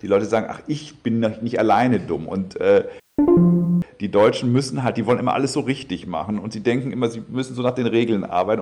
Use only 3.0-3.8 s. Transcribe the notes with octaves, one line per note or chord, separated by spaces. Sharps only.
D4
F4
F3